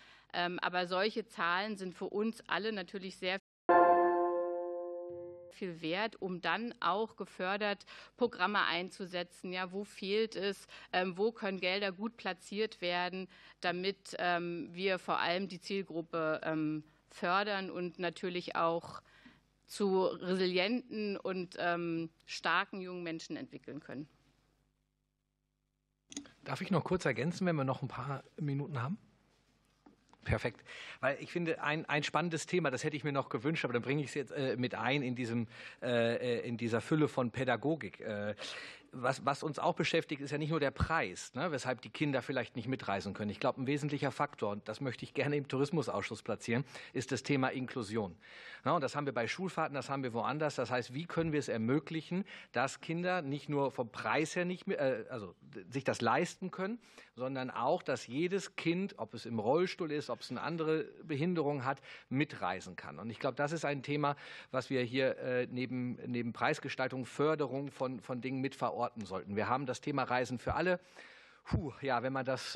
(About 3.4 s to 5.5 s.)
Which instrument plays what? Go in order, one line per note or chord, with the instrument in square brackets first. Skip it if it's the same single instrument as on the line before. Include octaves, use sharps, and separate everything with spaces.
[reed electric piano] F4 C5 A5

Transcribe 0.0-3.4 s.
Ähm, aber solche Zahlen sind für uns alle natürlich sehr